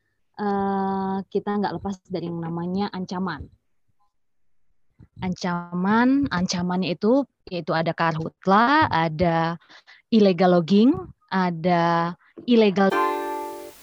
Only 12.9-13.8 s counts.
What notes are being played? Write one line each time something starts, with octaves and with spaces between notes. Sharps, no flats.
D4 F4 G4 A4